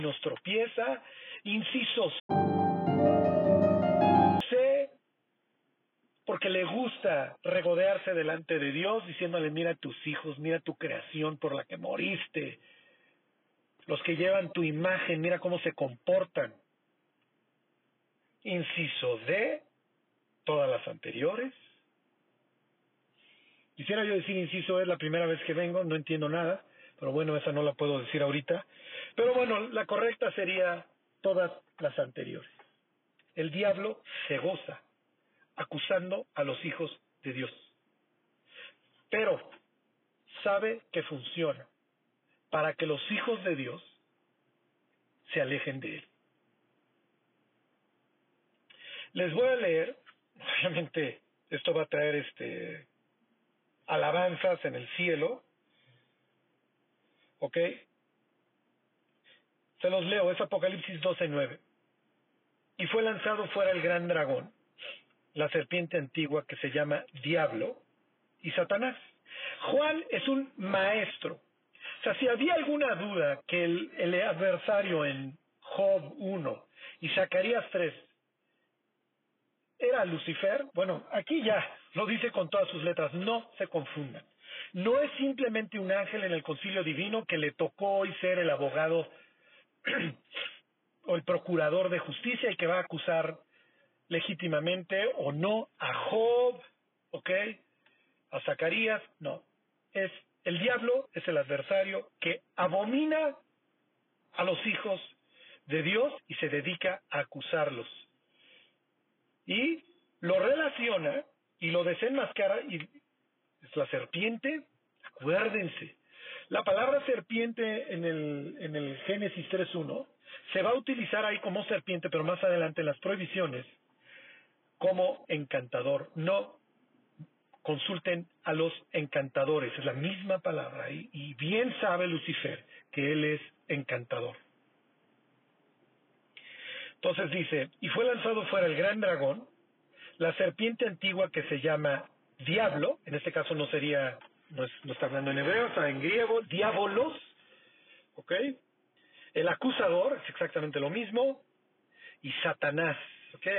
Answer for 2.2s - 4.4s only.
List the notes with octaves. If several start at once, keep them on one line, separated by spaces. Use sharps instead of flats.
G2 D3 F3 G5
G5
G2 D3 F3 F5
D5
D#5
D#5
G2 F3 D5
D#5
F5
G2 F3 G#5
G5